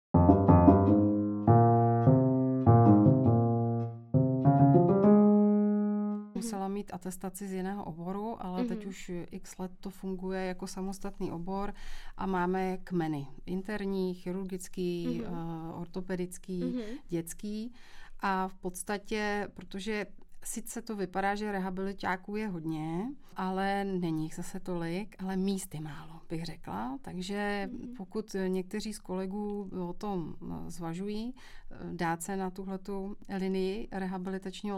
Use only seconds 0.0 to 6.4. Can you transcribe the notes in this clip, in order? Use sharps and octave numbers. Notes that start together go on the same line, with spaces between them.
F2
G2
F2
G2
G#2
A#2
C3
A#2
G#2
C3
A#2
C3
C#3
C#3
F3
G3
G#3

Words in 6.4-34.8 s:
musela mít atestaci z jiného oboru, ale mm-hmm. teď už x let to funguje jako samostatný obor a máme kmeny. Interní, chirurgický, mm-hmm. uh, ortopedický, mm-hmm. dětský. A v podstatě, protože sice to vypadá, že rehabilitáků je hodně, ale není jich zase tolik, ale míst je málo, bych řekla. Takže mm-hmm. pokud někteří z kolegů o tom eh, zvažují, eh, dát se na tuhletu linii rehabilitačního